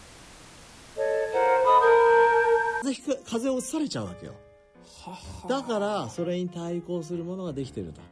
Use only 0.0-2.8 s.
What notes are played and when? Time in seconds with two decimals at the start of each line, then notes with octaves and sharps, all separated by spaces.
0.96 A4 C#5 D#5
1.33 F4 A#4 C5 F#5
1.66 A4 D#5 B5 D#6
1.81 A#4 A5 A#5 G6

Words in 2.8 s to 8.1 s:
風邪ひく風邪をうつされちゃうわけよ。だからそれに対抗するものができてると。